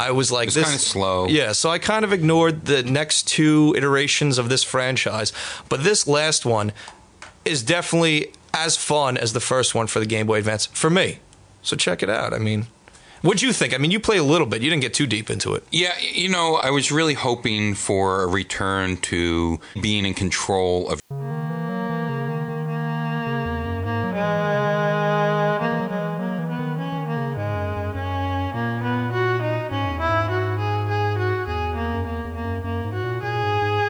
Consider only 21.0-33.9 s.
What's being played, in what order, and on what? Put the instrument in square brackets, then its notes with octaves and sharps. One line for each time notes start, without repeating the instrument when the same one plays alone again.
[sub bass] C#3
[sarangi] A#3
[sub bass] D#3
E3
F#3
E3
C#3
D#3
D#3
[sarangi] A#3
[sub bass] C#3
E2
F#2
[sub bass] G#2 [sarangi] A#3
[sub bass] F#3
[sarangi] G#3
[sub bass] E3
D#3
C#3
D#3
[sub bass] E3 [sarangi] A#3
[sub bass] E3
F#3
[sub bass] F#3 [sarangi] G#3
[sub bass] E3
[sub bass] F#3 [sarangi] A#3
[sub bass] E3
[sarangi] B3
[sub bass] D#3
[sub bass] E3 [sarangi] C#4
[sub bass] E3
D#3
[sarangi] A#3
[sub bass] C#3
[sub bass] G#2 [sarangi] G#3
[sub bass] F#2
F#2
[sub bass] F#2 [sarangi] C#4
[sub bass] A#2 [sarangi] A#3
[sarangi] B3
F#4
D#4
[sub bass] G#2 [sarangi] C#4
[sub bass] F#2
E2
[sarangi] E4
[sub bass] G#2
[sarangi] F#4
G#4
G#4
F#4
[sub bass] E2 [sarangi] G#4
[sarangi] A#3
[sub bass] F#2
[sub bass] E2 [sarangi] A#3
[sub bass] E2
[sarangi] A#3
[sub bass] F#2
[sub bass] F#2 [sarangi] A#3
[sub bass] G#2
[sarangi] F#4
[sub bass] A#2
[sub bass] A#2 [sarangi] G#4
[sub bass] G#2
G#2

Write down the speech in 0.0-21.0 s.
I was like, was this kinda slow. Yeah, so I kind of ignored the next two iterations of this franchise, but this last one is definitely as fun as the first one for the Game Boy Advance for me. So check it out. I mean, what'd you think? I mean, you play a little bit. You didn't get too deep into it. Yeah, you know, I was really hoping for a return to being in control of